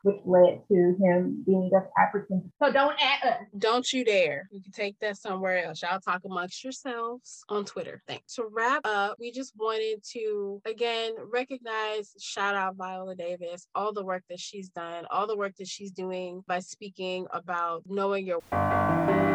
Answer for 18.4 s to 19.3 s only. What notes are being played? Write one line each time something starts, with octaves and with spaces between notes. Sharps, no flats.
G1
G1
E3
G2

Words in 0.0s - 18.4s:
which led to him being of African. So don't add us. Don't you dare. You can take that somewhere else. Y'all talk amongst yourselves on Twitter. Thanks. To wrap up, we just wanted to again recognize, shout out Viola Davis, all the work that she's done, all the work that she's doing by speaking about knowing your